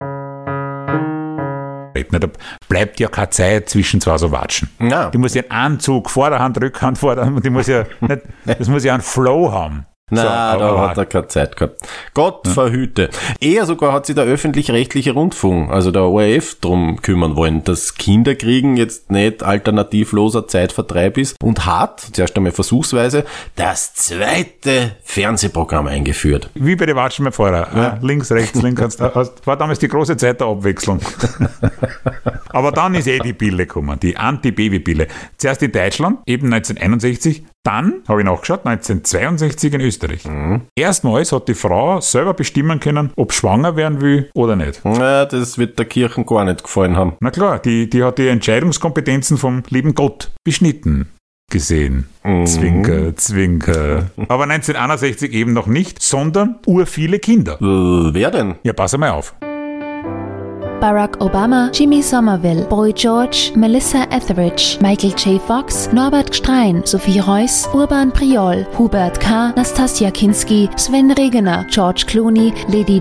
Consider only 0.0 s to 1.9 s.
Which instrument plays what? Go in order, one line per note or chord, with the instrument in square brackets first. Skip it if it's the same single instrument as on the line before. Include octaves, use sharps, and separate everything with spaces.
[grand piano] C#3
C#3
C#3
D#3
C#3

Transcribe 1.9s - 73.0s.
redet. Da bleibt ja keine Zeit zwischen zwei so Watschen. Ja. Die muss ja einen Anzug, Vorderhand, Rückhand, Vorderhand, die muss ja nicht, das muss ja einen Flow haben. Na, so, da hat er keine Zeit gehabt. Gott ja. verhüte. Eher sogar hat sich der öffentlich-rechtliche Rundfunk, also der ORF, drum kümmern wollen, dass Kinderkriegen jetzt nicht alternativloser Zeitvertreib ist und hat, zuerst einmal versuchsweise, das zweite Fernsehprogramm eingeführt. Wie bei den Watschen vorher. Ja. Links, rechts, links. war damals die große Zeit der Abwechslung. Aber dann ist eh die Pille gekommen, die Anti-Baby-Pille. Zuerst in Deutschland, eben 1961, dann, habe ich nachgeschaut, 1962 in Österreich. Mhm. Erstmals hat die Frau selber bestimmen können, ob schwanger werden will oder nicht. Ja, das wird der Kirchen gar nicht gefallen haben. Na klar, die, die hat die Entscheidungskompetenzen vom lieben Gott beschnitten gesehen. Mhm. Zwinker, Zwinker. Aber 1961 eben noch nicht, sondern ur viele Kinder. Äh, wer denn? Ja, pass mal auf. Barack Obama, Jimmy Somerville, Boy George, Melissa Etheridge, Michael J. Fox, Norbert Gstrein, Sophie Reuss, Urban Priol, Hubert K., Nastasia Kinski, Sven Regener, George Clooney, Lady